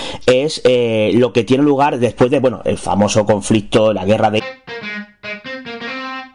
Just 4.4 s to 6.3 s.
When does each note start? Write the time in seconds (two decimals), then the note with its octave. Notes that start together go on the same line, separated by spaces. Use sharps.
4.41 C4
4.69 A#3
4.83 G#3
5.24 G#3
5.46 C4
5.66 A#3
5.81 A#3
5.87 C4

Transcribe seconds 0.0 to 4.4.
es eh, lo que tiene lugar después de, bueno, el famoso conflicto, la guerra de